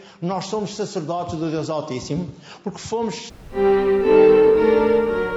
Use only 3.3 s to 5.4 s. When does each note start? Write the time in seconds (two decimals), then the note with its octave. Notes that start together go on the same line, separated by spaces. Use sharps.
3.53 G3 C4 G4
4.03 D#3 G3 C4 A4
4.54 D#3 A3 D4 A#4
5.06 F#3 A#4